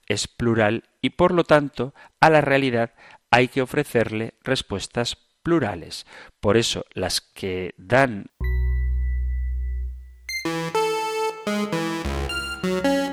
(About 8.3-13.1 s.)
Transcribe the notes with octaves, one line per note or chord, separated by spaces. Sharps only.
B1 B6
C7
E3
A4
G#3
E3
C#2
F6
F#3
C#4